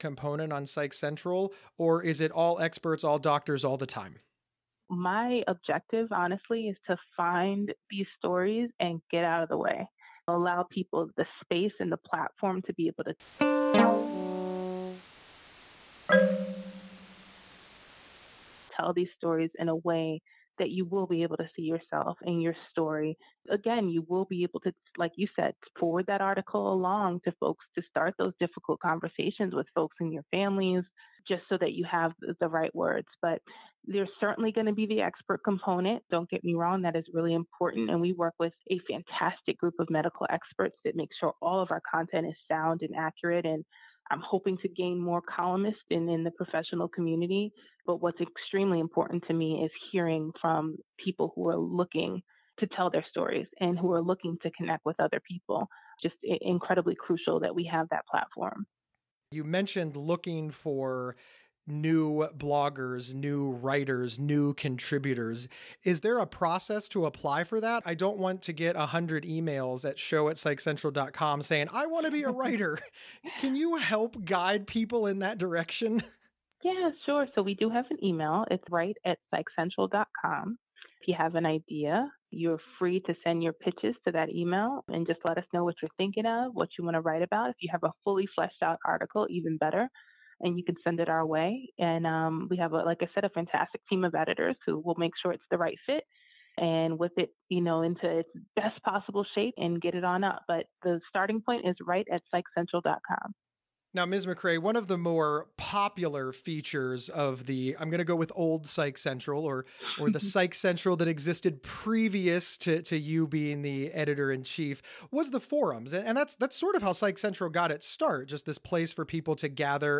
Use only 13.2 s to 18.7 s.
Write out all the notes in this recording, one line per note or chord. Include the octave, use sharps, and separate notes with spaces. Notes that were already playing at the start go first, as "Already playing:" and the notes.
D4 C5
G#3 A#3
F#3
F#3 G3 C5 C#5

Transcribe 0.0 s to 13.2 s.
component on Psych Central, or is it all experts, all doctors, all the time? My objective, honestly, is to find these stories and get out of the way. Allow people the space and the platform to be able to